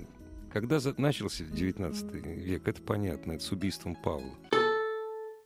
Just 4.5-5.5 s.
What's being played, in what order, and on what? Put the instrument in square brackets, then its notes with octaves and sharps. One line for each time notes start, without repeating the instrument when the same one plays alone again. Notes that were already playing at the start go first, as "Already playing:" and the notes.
[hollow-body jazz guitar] A4